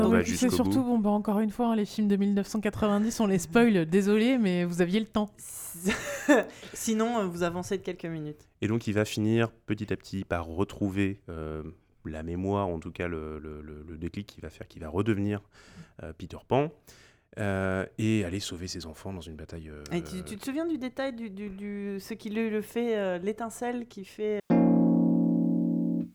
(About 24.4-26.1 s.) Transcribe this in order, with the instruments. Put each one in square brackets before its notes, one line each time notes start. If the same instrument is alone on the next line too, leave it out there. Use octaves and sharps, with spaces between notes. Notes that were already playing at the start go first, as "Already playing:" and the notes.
[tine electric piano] F3 A#3 C#4 D#4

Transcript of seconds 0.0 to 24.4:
Non, donc- c'est surtout, bout. bon, bah, encore une fois, hein, les films de 1990, on les spoil. Désolé, mais vous aviez le temps. Sinon, euh, vous avancez de quelques minutes. Et donc, il va finir petit à petit par retrouver euh, la mémoire, en tout cas le, le- le- le déclic qui va faire qu'il va redevenir euh, Peter Pan. Euh, et aller sauver ses enfants dans une bataille. euh, tu, te souviens du détail du, ce qui le, fait, euh, l'étincelle qui fait.